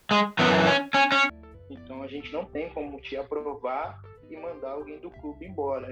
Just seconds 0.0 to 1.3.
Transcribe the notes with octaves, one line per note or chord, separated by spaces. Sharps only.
G#3
F#2 E3 B3
C#4
C#4
C#4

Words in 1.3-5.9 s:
Então a gente não tem como te aprovar e mandar alguém do clube embora.